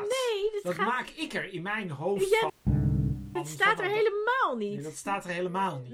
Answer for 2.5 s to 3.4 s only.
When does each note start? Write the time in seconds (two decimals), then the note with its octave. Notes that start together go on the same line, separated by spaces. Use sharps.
2.67 C2 G#2 D3 D#3